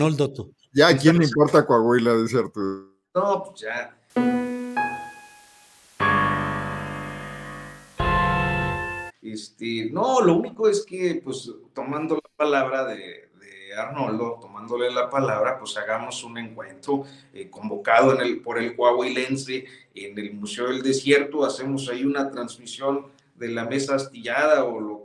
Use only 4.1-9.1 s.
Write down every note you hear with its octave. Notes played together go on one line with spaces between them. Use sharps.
B3
G#5
G1 G2 G#3 C#6 D6 G#6
F#1 D#2 A2 F4 G#4 B4 C5 A5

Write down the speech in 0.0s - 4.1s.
Arnoldo, tú. Ya, ¿a quién le importa Coahuila, dice Arturo? No, pues ya.